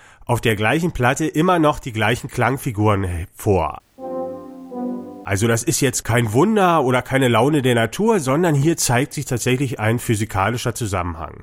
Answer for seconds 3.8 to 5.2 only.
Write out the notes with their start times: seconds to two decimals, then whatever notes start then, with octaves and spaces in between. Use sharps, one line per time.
3.99 G2 F3 C4
4.71 G2 F3 B3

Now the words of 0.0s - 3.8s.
auf der gleichen Platte immer noch die gleichen Klangfiguren vor.